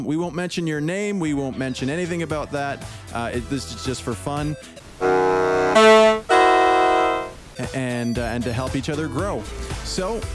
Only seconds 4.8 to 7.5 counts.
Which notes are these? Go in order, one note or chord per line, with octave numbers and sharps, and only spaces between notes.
F#2 D#3
A3
E4 F#4 A#4 C5 D#5 E5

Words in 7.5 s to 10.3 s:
and uh, and to help each other grow. So,